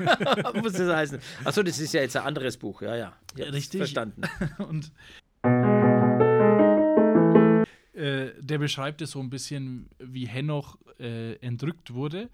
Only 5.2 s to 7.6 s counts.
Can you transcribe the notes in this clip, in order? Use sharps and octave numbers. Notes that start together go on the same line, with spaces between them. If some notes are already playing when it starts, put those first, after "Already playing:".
B2
G#3
B2
B2
A4
G#3
D#4
D#4
A3
E3
A3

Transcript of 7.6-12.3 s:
äh, der beschreibt es so ein bisschen, wie Henoch äh, entrückt wurde.